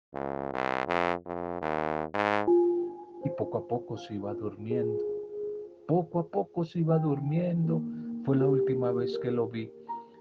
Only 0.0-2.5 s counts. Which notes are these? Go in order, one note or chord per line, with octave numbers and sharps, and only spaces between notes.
C#2
C2
F2
F2
D#2
G#2